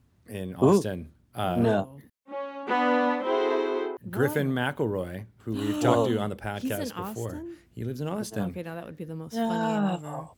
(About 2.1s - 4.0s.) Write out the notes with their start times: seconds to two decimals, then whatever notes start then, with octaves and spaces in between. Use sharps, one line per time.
2.28 C#4
2.68 B3 D4
3.25 C4 E4 F#4 G#4 A4 C5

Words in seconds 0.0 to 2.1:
in Austin. Uh, No.